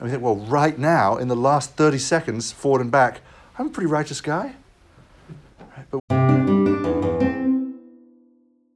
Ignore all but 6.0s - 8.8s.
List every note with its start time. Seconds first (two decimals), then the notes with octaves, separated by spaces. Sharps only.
6.10 C3
6.29 D4
6.47 G3
6.66 D4
6.84 E2
7.02 E2
7.20 C4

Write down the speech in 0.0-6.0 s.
And we think, well, right now, in the last 30 seconds, forward and back, I'm a pretty righteous guy. Right? But